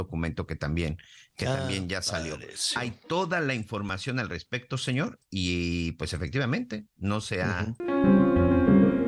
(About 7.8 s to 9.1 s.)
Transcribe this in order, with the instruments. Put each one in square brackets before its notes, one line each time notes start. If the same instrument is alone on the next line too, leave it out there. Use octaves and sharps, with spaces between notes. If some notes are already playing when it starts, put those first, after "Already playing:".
Already playing: [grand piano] F4
C#4
[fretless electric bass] C#3 G3 [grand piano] C4
[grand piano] F4
[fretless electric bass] F2 [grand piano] C#4
[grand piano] C4
[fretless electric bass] C#3 G3 [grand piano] A#3
[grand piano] A#3